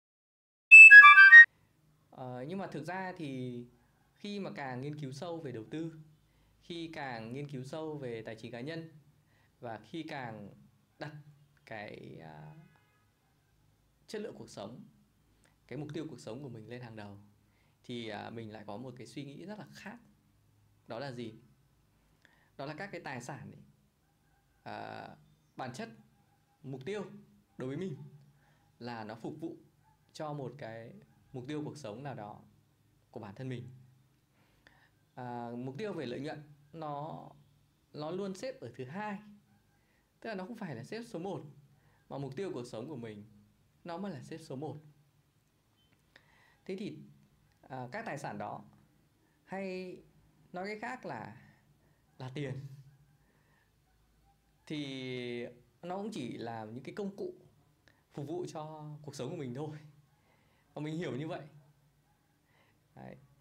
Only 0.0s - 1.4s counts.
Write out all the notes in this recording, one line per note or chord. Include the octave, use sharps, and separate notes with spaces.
E7
G#6
D6
G6
A#6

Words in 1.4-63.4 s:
À, nhưng mà thực ra thì khi mà càng nghiên cứu sâu về đầu tư khi càng nghiên cứu sâu về tài chính cá nhân và khi càng đặt cái à, chất lượng cuộc sống cái mục tiêu cuộc sống của mình lên hàng đầu thì à, mình lại có một cái suy nghĩ rất là khác. Đó là gì? Đó là các cái tài sản ấy, à, bản chất mục tiêu đối với mình là nó phục vụ cho một cái mục tiêu cuộc sống nào đó của bản thân mình. À, mục tiêu về lợi nhuận nó nó luôn xếp ở thứ hai. Tức là nó không phải là xếp số 1 mà mục tiêu cuộc sống của mình nó mới là xếp số 1 thế thì à, các tài sản đó hay nói cái khác là là tiền thì nó cũng chỉ là những cái công cụ phục vụ cho cuộc sống của mình thôi. Và mình hiểu như vậy. Đấy.